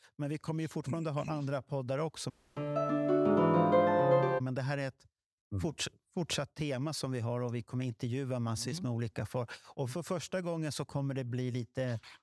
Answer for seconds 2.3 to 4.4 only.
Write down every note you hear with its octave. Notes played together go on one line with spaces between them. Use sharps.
D3
E5
D4
F#4
G#2
E3
F3
C5
A5
C#3
C5
G4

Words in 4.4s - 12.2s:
Men det här är ett Mm. forts, fortsatt tema som vi har och vi kommer intervjua massvis med olika folk. Och för första gången så kommer det bli lite